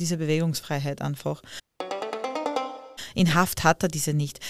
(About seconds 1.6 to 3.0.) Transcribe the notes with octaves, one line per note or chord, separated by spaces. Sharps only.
F#3
G3
A3
A3
C4
D#4
D4
C4